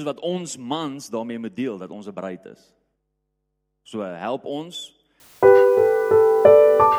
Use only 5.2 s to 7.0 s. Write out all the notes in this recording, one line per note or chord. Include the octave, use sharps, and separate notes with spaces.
G4 B4
A4
A4
A4 D5
A5 D6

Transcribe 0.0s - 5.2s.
wat ons mans daarmee moet deel dat ons 'n bruid is. So help ons